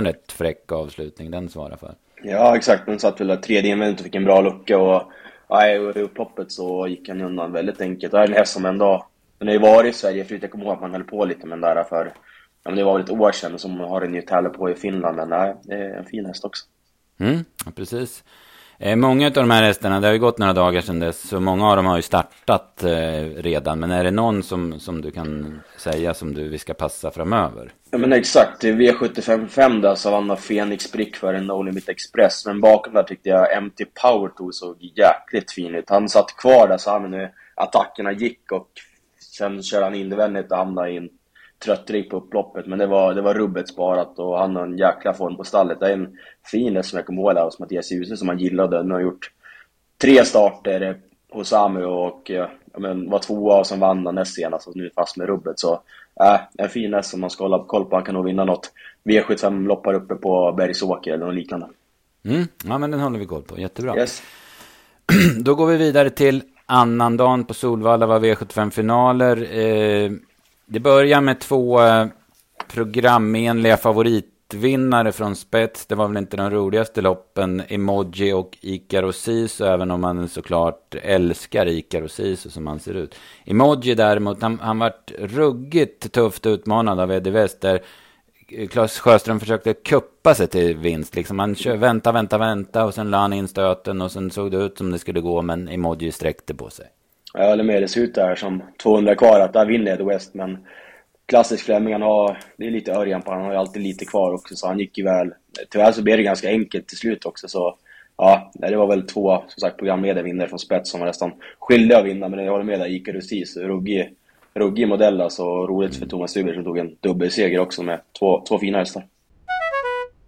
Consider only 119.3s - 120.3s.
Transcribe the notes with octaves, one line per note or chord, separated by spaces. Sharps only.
F#5
E5
C#5
B4